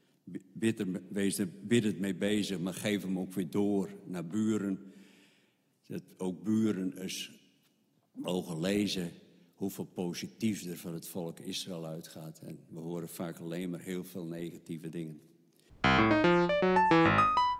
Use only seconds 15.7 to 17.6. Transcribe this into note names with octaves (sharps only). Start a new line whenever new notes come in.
C2
A2
D#4
F3
D5
F#3
A5
E3
G#1
D#6
B5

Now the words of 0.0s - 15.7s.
Bid, wees er het mee bezig, maar geef hem ook weer door naar buren. Dat ook buren eens mogen lezen hoeveel positiefs er van het volk Israël uitgaat. En we horen vaak alleen maar heel veel negatieve dingen.